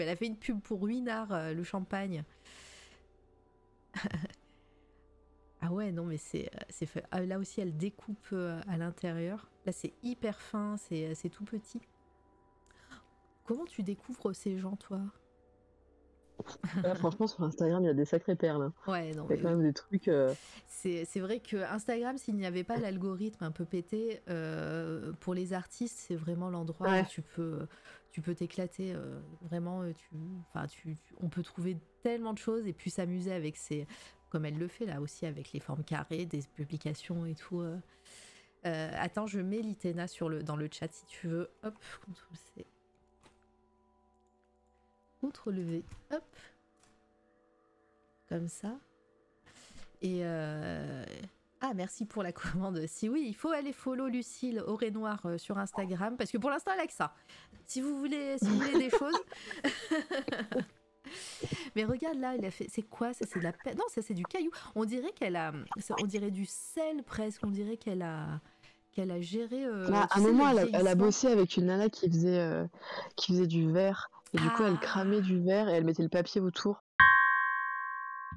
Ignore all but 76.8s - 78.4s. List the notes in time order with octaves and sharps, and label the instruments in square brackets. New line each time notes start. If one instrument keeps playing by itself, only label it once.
[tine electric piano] C6 C#6 G6 G#6 A#6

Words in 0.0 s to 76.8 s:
Elle a fait une pub pour Ruinard, le champagne. ah ouais, non, mais c'est, euh, c'est fait. ah, là aussi, elle découpe euh, à l'intérieur. Là, c'est hyper fin, c'est, c'est tout petit. Comment tu découvres ces gens, toi? Là, franchement, sur Instagram, il y a des sacrées perles. hein. Ouais, non, Il y a quand même des trucs. euh, C'est c'est vrai que Instagram, s'il n'y avait pas l'algorithme un peu pété, euh, pour les artistes, c'est vraiment l'endroit Ouais. où tu peux tu peux t'éclater. euh, vraiment, euh, tu, tu, tu- on peut trouver tellement de choses et puis s'amuser avec ces, comme elle le fait là aussi, avec les formes carrées, des publications et tout. euh. Euh, attends, je mets l'Itena sur le, dans le chat si tu veux. Hop, CTRL C. CTRL V. Hop. Comme ça. Et euh, ah, merci pour la commande. Si oui, il faut aller follow Lucille au Noir euh, sur Instagram parce que pour l'instant elle a que ça. Si vous voulez, si vous voulez des choses. Mais regarde là, il a fait. C'est quoi ça C'est de la Non, ça c'est du caillou. On dirait qu'elle a. On dirait du sel presque. On dirait qu'elle a qu'elle a géré. euh, Là, tu à un sais, moment, le elle a, elle a vieillissement. bossé avec une nana qui faisait, euh, qui faisait du verre. Et du coup, elle Ah. cramait du verre et elle mettait le papier autour.